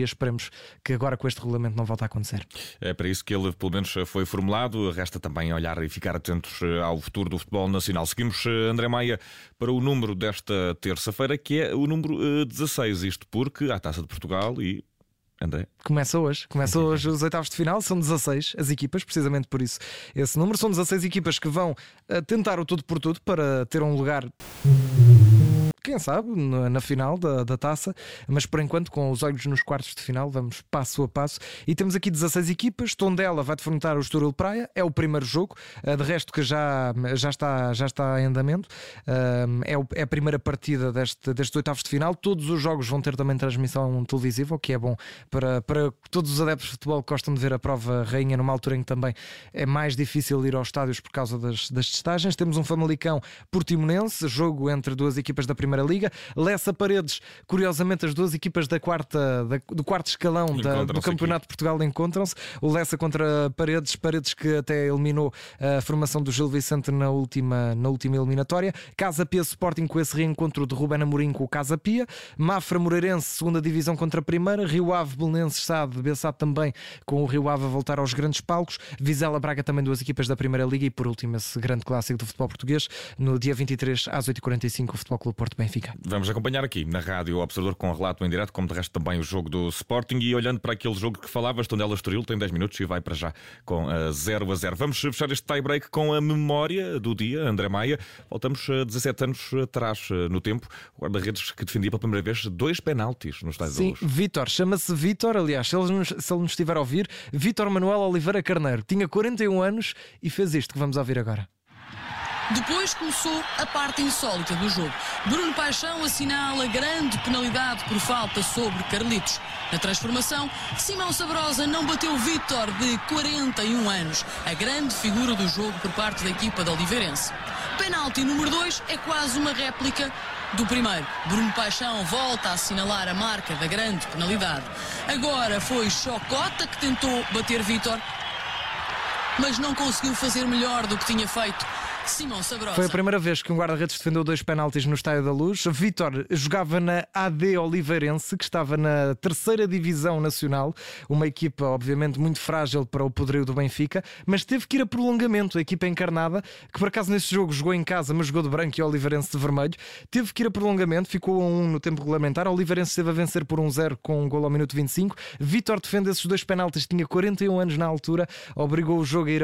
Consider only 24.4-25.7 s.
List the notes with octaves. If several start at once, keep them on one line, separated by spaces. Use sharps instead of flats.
C#3
C3
A#2
B2
G#2
A2
D#3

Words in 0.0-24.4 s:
Esperemos que agora com este regulamento não volte a acontecer. É para isso que ele, pelo menos, foi formulado. Resta também olhar e ficar atentos eh, ao futuro do futebol nacional. Seguimos, eh, André Maia, para o número desta terça-feira, que é o número 16. Eh, Isto porque há Taça de Portugal e André? Começa hoje, começa hoje os oitavos de final, são 16 as equipas, precisamente por isso. Esse número são 16 equipas que vão tentar o tudo por tudo para ter um lugar